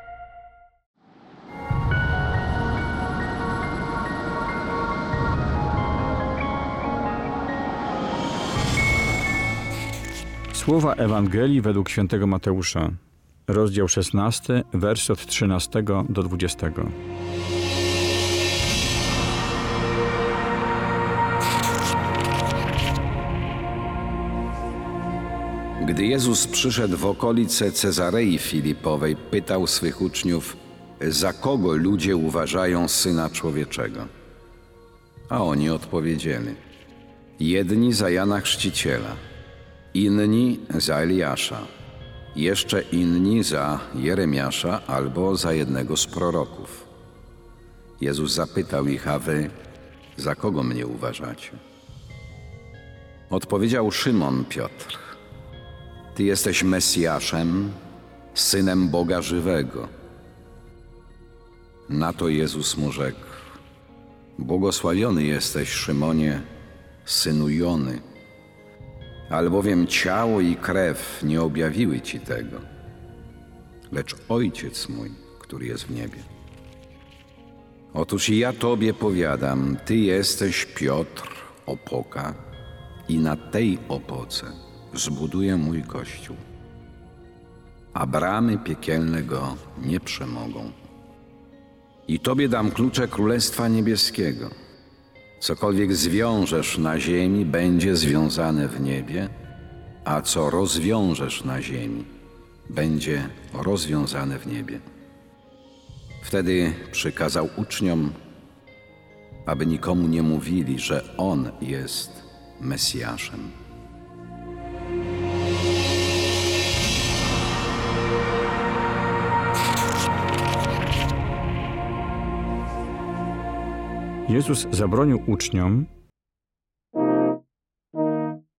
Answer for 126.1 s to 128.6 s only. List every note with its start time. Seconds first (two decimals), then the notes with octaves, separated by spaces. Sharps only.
126.94 C3 F3 A#3 D#4
127.94 D#3 A#3 D#4